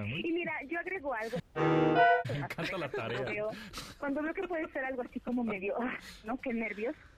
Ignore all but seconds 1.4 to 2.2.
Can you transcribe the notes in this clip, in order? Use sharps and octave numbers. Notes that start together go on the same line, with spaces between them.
E2 B2 D#3
A#4 B4 F5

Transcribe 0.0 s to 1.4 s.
muy- Y mira, yo agrego algo.